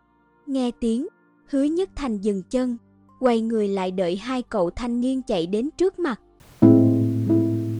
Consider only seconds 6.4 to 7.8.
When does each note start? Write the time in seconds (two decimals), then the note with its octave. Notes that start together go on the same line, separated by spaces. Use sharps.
6.62 A2 G#3 C4 E4
7.27 G#3 C4 E4